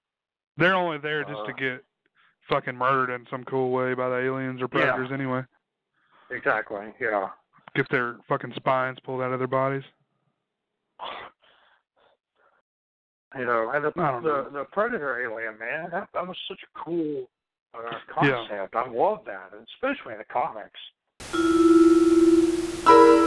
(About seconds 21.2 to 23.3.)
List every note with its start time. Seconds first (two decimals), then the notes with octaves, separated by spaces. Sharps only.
21.33 E4 F4
22.86 E4 G#4 A#4 D5 B5 E6